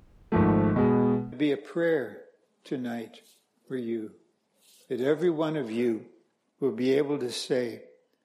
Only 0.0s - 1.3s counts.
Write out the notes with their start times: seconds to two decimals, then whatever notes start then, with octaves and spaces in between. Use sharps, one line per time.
0.32 G#1 G#2 F3 A3
0.76 B2 G#3 B3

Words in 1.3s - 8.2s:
be a prayer tonight for you, that every one of you will be able to say,